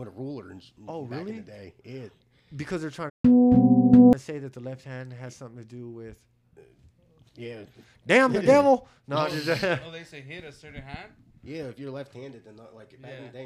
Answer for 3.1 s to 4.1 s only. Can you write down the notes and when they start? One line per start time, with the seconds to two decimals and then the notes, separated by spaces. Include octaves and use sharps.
3.24 B3
3.52 B2 G3 A#3 C4
3.93 B3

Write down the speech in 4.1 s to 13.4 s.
to say that the left hand has something to do with. yeah, Damn the devil! No, oh, just, oh, they say hit a certain hand. yeah. If you're left-handed, then not like back in Yeah. the day